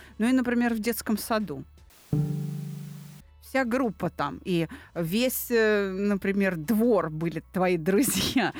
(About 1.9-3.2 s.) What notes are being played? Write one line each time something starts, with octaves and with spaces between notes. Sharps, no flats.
D3 F3 G3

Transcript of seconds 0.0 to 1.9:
но и, например, в детском саду.